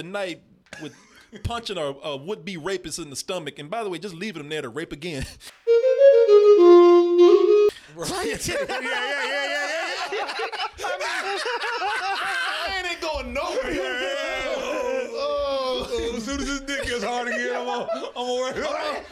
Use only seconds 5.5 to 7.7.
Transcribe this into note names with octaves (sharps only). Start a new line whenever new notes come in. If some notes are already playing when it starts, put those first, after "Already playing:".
A#4
C5
C#5
A#4
G#4
G#4
F4
F4
G#4
F#4
G#4